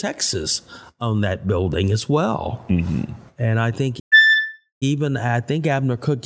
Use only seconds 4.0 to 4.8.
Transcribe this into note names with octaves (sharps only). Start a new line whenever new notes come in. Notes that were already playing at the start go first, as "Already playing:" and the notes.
A6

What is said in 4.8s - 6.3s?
even I think Abner Cook